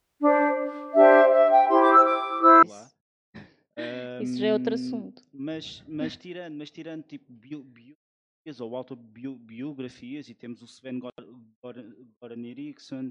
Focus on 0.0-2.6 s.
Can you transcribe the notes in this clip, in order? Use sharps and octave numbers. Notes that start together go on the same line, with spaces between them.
D4 C5
D4 G4 C5 E5
E5
G5
E4 G4 C5 C6
D6
E6
D6
E4 C5 E6